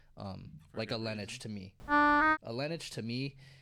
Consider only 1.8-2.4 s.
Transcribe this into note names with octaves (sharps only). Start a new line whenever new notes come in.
D4
D#4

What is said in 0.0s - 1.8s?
um, like a Lenich to me.